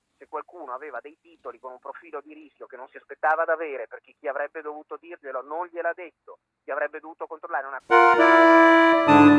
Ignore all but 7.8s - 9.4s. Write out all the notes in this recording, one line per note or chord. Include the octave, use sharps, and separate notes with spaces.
F4 A#4 F#5
E4 D5
G#2 D3 D4 A5 D#6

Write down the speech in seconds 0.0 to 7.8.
se qualcuno aveva dei titoli con un profilo di rischio che non si aspettava di avere perché chi avrebbe dovuto dirglielo non gliel'ha detto chi avrebbe dovuto controllare non ha